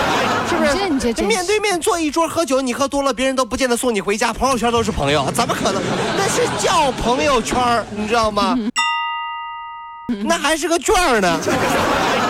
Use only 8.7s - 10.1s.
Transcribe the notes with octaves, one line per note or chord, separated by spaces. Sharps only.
A#5 D#6 B6 F7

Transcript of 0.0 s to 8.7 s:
是不是？这你这真是面对面坐一桌喝酒，你喝多了，别人都不见得送你回家，朋友圈都是朋友，怎么可能？那是叫朋友圈，你知道吗？